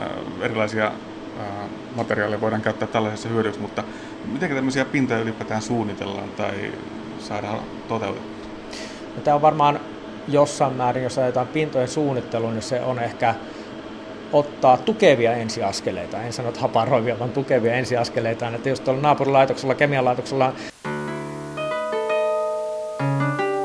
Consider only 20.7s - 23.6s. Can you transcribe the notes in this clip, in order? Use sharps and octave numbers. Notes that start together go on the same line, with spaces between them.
D2
E4
D#5
B4
A4
D#5
C#3
D4
G4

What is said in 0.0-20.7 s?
erilaisia materiaaleja voidaan käyttää tällaisessa hyödyksi, mutta miten tämmöisiä pintoja ylipäätään suunnitellaan tai saadaan toteutettua? No, tämä on varmaan jossain määrin, jos ajatellaan pintojen suunnitteluun, niin se on ehkä ottaa tukevia ensiaskeleita. En sano, että haparoivia, vaan tukevia ensiaskeleita. Että jos tuolla naapurilaitoksella, kemialaitoksella